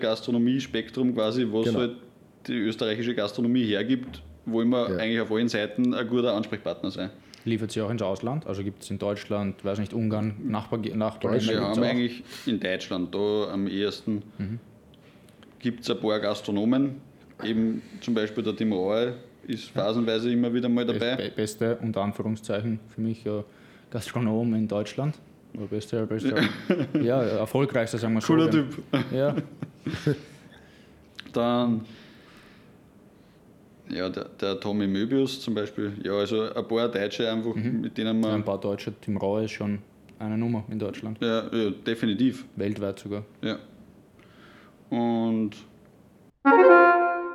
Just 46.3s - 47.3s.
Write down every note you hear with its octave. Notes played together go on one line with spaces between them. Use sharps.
C#4
A#4
F#4
C5
F4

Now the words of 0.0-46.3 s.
Gastronomiespektrum quasi, was Genau. halt die österreichische Gastronomie hergibt, wollen wir Ja. eigentlich auf allen Seiten ein guter Ansprechpartner sein. Liefert sie auch ins Ausland? Also gibt es in Deutschland, weiß nicht, Ungarn, Nachbar, Nachbarländer? Wir haben eigentlich in Deutschland da am ehesten Mhm. gibt es ein paar Gastronomen, eben zum Beispiel der Tim Roy ist phasenweise immer wieder mal dabei. Be beste, unter Anführungszeichen, für mich äh, Gastronom in Deutschland. Oder beste, beste ja, erfolgreichster, sagen wir so. Cooler. Typ. Ja, Dann ja, der, der Tommy Möbius zum Beispiel. Ja, also ein paar Deutsche einfach, Mhm. mit denen ein man. paar Deutsche. Tim Rau ist schon eine Nummer in Deutschland. Ja, ja, definitiv. Weltweit sogar. Ja. Und.